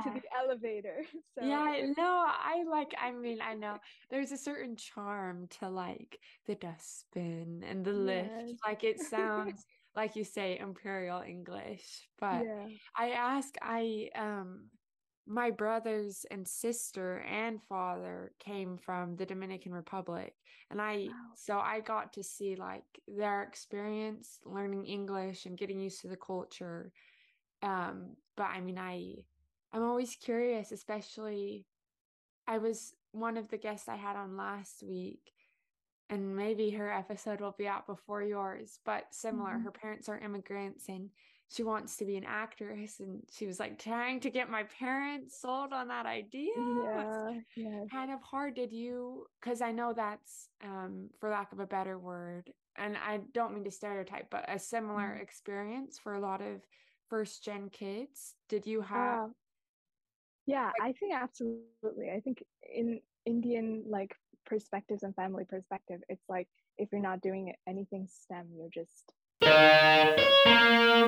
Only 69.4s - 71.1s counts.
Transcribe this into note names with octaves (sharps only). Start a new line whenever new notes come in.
A#4 D#5
C#5
A#3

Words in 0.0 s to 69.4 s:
to the elevator. So Yeah, no, I like I mean I know there's a certain charm to like the dustbin and the lift. Yes. Like it sounds like you say imperial english but yeah. i ask i um my brothers and sister and father came from the Dominican Republic and I wow. so I got to see like their experience learning English and getting used to the culture um but I mean I I'm always curious especially I was one of the guests I had on last week and maybe her episode will be out before yours, but similar. Mm-hmm. Her parents are immigrants and she wants to be an actress. And she was like trying to get my parents sold on that idea. Yeah. yeah. Kind of hard. Did you, because I know that's, um, for lack of a better word, and I don't mean to stereotype, but a similar mm-hmm. experience for a lot of first gen kids. Did you have? Uh, yeah, like, I think absolutely. I think in Indian like perspectives and family perspective, it's like if you're not doing anything STEM, you're just